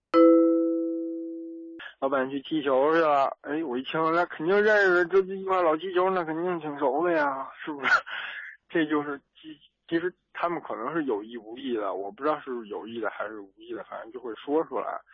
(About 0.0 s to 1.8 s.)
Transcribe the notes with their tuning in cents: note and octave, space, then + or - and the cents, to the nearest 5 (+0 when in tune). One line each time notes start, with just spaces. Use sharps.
E4 +5 B4 +35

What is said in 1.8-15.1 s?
老板去踢球去了。哎，我一听那肯定认识，这一块老踢球，那肯定挺熟的呀。呀，是不是？这就是其其实他们可能是有意无意的，我不知道是有意的还是无意的，反正就会说出来，